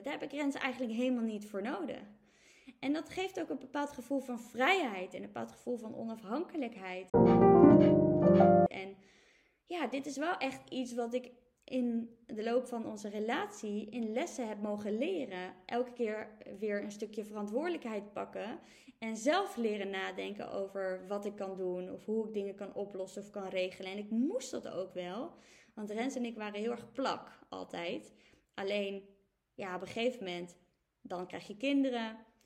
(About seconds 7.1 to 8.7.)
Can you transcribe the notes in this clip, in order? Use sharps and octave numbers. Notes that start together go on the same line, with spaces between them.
C2 A#2 F3 A#4
G4
G4
F4
D4
G2 D3 F3 D#4
G2 F3 D5
F5